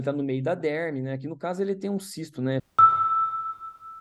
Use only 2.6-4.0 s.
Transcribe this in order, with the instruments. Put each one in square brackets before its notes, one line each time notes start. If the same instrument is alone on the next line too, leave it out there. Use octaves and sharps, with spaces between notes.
[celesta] E6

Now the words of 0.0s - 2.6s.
está no meio da derme, né? Aqui no caso ele tem um cisto, né?